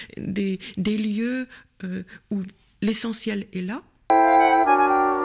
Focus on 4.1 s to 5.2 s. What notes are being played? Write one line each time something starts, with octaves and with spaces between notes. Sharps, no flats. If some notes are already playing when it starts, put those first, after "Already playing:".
Already playing: E4 A4 C5 G5
F5
F#5
G5
D4 F#4 A#4 C#5 G#5
G#5
G5